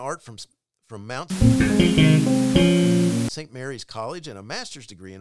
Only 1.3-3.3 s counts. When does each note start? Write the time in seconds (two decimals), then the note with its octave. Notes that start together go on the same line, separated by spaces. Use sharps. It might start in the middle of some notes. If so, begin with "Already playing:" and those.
Already playing: F#3
1.41 A#2 C4
1.60 G#2
1.70 G#3
1.79 F3
1.97 C3 D#3
2.26 C4
2.55 F3 C#4
2.83 A#2
3.12 A#2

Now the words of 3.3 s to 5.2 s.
St. Mary's College and a master's degree in